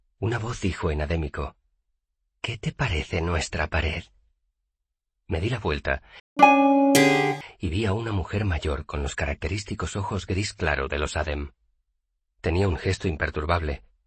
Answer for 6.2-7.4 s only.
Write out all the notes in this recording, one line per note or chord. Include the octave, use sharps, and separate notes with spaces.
C#4 D4 G#5
D3 G4 G#4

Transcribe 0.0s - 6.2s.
una voz dijo en adémico, ¿Qué te parece nuestra pared? Me di la vuelta